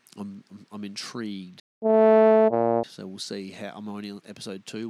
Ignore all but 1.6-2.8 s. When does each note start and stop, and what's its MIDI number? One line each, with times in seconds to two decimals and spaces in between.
1.85 2.49 57
2.51 2.80 46